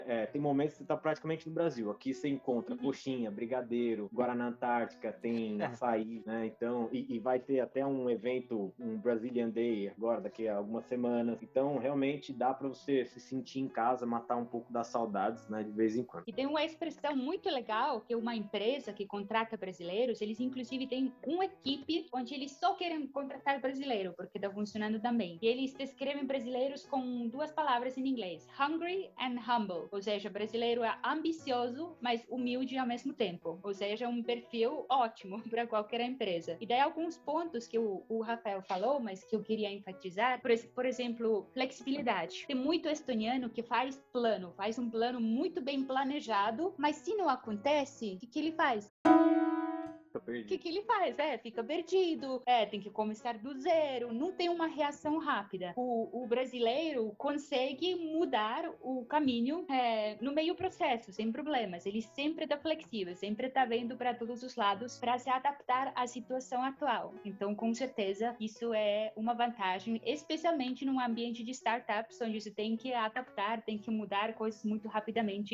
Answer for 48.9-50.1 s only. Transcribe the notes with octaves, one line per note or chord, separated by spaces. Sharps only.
D#4 E4 F#5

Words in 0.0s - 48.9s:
É, tem momentos que você está praticamente no Brasil. Aqui você encontra coxinha, brigadeiro, Guaraná Antártica, tem açaí, né? Então, e, e vai ter até um evento, um Brazilian Day agora, daqui a algumas semanas. Então, realmente dá para você se sentir em casa, matar um pouco das saudades, né, de vez em quando. E tem uma expressão muito legal que uma empresa que contrata brasileiros, eles inclusive têm uma equipe onde eles só querem contratar brasileiro, porque está funcionando também. E eles descrevem brasileiros com duas palavras em inglês: hungry and humble. Ou seja, brasileiro é ambicioso, mas humilde ao mesmo tempo. Ou seja, um perfil ótimo para qualquer empresa. E daí alguns pontos que o, o Rafael falou, mas que eu queria enfatizar, por, por exemplo, flexibilidade. Tem muito estoniano que faz plano, faz um plano muito bem planejado, mas se não acontece, o que, que ele faz?